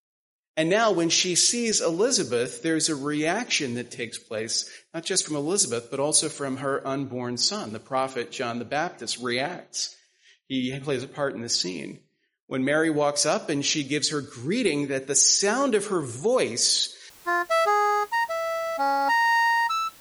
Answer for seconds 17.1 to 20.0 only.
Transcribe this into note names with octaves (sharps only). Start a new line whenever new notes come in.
F4
E5
G#4
A#5
E5
C#4
A#5
E6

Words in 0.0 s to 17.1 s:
And now when she sees Elizabeth, there's a reaction that takes place, not just from Elizabeth, but also from her unborn son. The prophet John the Baptist reacts. He plays a part in the scene. When Mary walks up and she gives her greeting, that the sound of her voice,